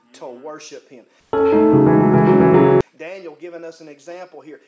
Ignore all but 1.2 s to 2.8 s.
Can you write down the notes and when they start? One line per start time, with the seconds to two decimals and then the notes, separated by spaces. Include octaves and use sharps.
1.33 C#4 A4
1.53 A3 D#4
1.73 C#3 F#3
1.86 E3
1.94 G#3
2.00 F#3
2.13 C#3 E3
2.27 F#3
2.33 C#4
2.40 E3
2.54 C#3 F#3